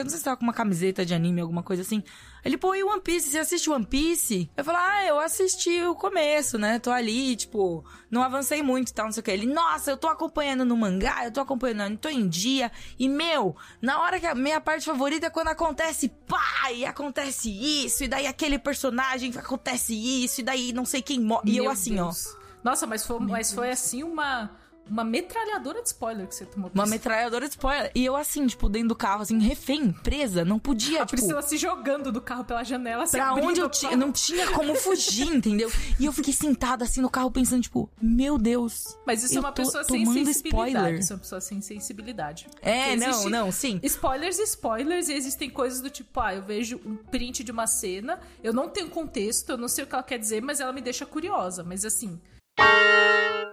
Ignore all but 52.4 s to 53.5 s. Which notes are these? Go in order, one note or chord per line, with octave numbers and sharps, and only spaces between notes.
G#3 A4 G#5 C#6 F6 G6 A#6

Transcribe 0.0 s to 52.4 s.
Não sei se tava com uma camiseta de anime, alguma coisa assim. Ele, pô, e One Piece? Você assiste One Piece? Eu falei, ah, eu assisti o começo, né? Tô ali, tipo, não avancei muito e tal, não sei o que. Ele, nossa, eu tô acompanhando no mangá, eu tô acompanhando, tô em dia. E, meu, na hora que a minha parte favorita é quando acontece pá, e acontece isso, e daí aquele personagem acontece isso, e daí não sei quem morre. E eu assim, Deus. ó. Nossa, mas foi, mas foi assim uma uma metralhadora de spoiler que você tomou. Uma metralhadora de spoiler. E eu, assim, tipo, dentro do carro, assim, refém, presa, não podia. A tipo, Priscila se jogando do carro pela janela, assim, Pra onde eu tinha. Não tinha como fugir, entendeu? E eu fiquei sentada, assim, no carro, pensando, tipo, meu Deus. Mas isso é uma pessoa sem sensibilidade. Spoiler. Isso é uma pessoa sem sensibilidade. É, não, não, sim. Spoilers e spoilers, e existem coisas do tipo, ah, eu vejo um print de uma cena, eu não tenho contexto, eu não sei o que ela quer dizer, mas ela me deixa curiosa. Mas assim